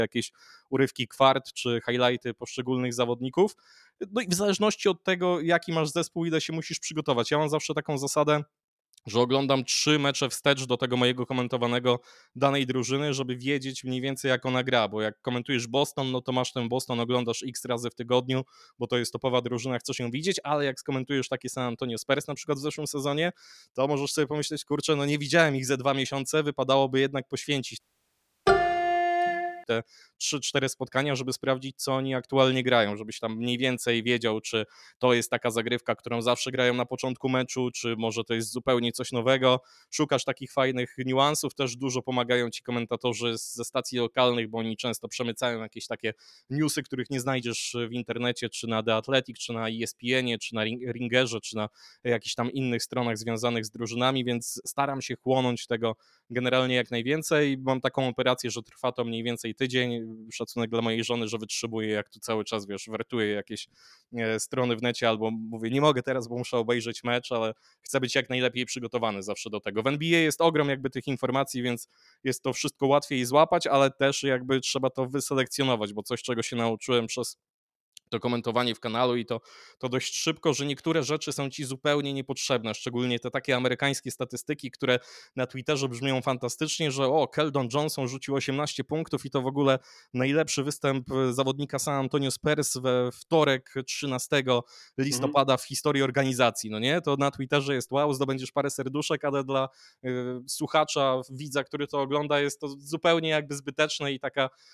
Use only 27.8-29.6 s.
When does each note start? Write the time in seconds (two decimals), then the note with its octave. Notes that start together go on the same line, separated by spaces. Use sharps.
28.47 F4 G4 F5